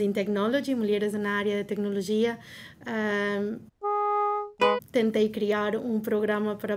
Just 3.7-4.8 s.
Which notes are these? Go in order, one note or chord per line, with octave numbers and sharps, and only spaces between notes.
G#4
G#3 B4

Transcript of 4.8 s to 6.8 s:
tentei criar um programa para